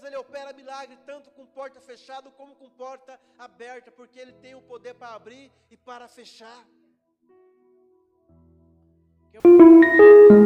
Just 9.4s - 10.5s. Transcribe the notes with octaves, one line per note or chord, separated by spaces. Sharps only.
F4
E4
A#6
G#4
G#3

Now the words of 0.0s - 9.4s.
ele opera milagre tanto com porta fechada como com porta aberta, porque ele tem o poder para abrir e para fechar. Quer